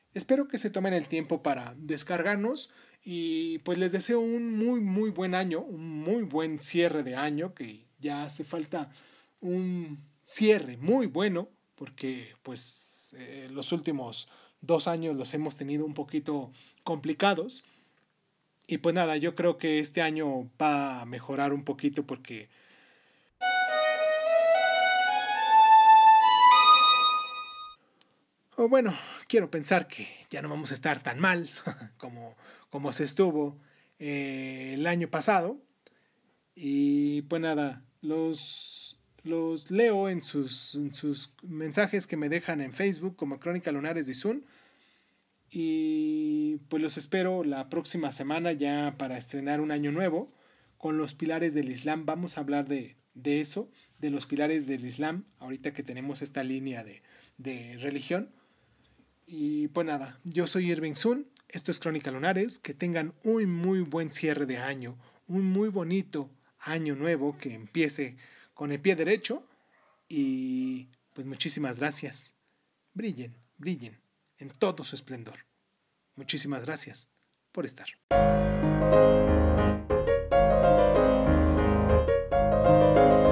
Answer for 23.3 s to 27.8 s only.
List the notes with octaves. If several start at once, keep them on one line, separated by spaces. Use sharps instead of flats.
F#5
D#5
D#5
E5
F#5
G#5
A5
B5
D#6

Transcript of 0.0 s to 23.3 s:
Espero que se tomen el tiempo para descargarnos y pues les deseo un muy muy buen año, un muy buen cierre de año, que ya hace falta un cierre muy bueno porque pues eh, los últimos dos años los hemos tenido un poquito complicados. Y pues nada, yo creo que este año va a mejorar un poquito porque,